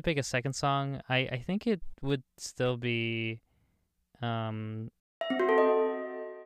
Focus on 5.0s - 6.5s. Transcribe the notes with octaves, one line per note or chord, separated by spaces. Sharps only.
E5
C4
F#4
A4
D#5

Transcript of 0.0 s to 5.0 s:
pick a second song, I I think it would still be um